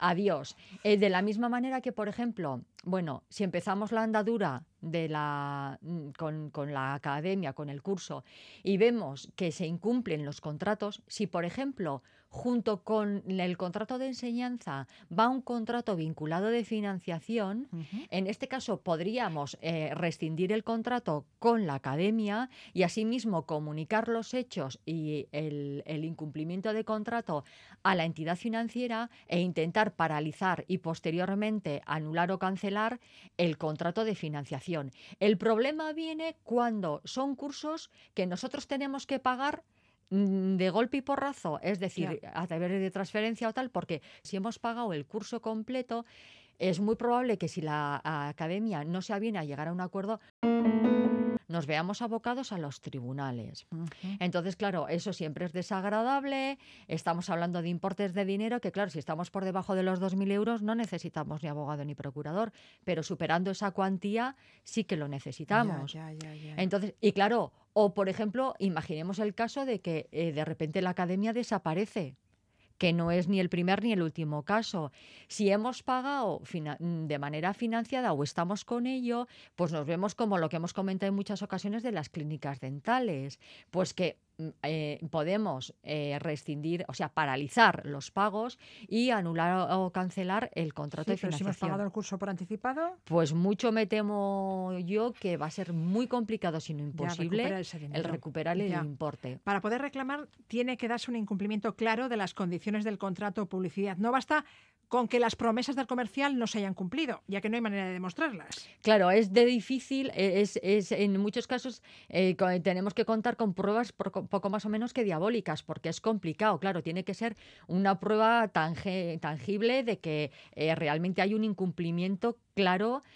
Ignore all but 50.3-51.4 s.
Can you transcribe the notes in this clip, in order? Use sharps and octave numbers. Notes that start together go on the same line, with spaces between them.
A#3
A#3
A3
B3
B3